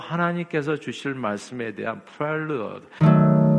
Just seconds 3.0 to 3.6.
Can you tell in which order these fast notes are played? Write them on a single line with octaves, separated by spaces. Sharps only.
D#3 A3 F#3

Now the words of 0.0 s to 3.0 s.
하나님께서 주실 말씀에 대한 프랄르